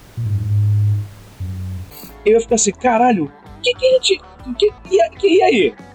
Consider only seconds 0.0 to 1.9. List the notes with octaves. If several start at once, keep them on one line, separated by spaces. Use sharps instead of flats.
A#2
G#2
F#2
G#2
F#2